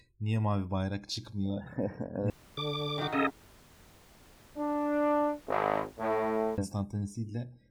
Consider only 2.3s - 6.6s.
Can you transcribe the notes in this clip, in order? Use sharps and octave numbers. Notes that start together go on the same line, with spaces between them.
D3 D6
D#3 D#4 F#4
C#3 G#4 A4 D#5
D4
G#1
A2